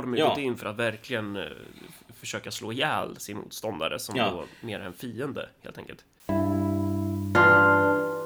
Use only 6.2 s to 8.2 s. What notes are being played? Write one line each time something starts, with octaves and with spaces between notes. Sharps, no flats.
G2 E4
E3 D4 F4 G4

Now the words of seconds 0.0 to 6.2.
de ju ja. gått in för att verkligen uh, försöka slå ihjäl sin motståndare som ja. då mer en fiende helt enkelt.